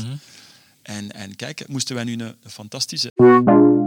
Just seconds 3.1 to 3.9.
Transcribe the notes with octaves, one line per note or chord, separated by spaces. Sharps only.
B2 F#4
G#3 D4 F4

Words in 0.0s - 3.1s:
Mhm. En, en kijk, moesten wij nu een, een fantastische...